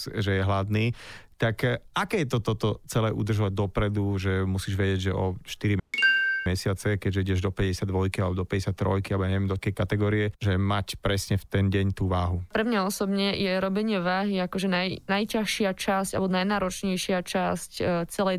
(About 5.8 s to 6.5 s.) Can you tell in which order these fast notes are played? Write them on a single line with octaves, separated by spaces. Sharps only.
C#7 F7 G6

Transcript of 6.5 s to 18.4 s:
mesiace, keďže ideš do 52 alebo do 53 alebo neviem do akej kategórie, že mať presne v ten deň tú váhu? Pre mňa osobne je robenie váhy akože naj, najťažšia časť alebo najnáročnejšia časť e, celej